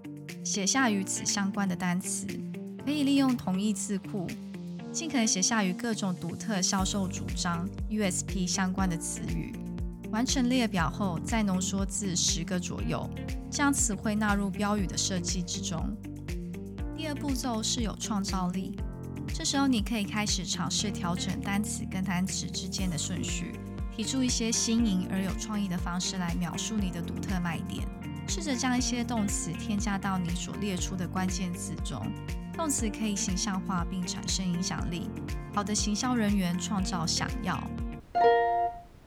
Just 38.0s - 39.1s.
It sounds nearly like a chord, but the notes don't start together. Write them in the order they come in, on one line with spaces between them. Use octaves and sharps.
F5 F4 A#5 A#4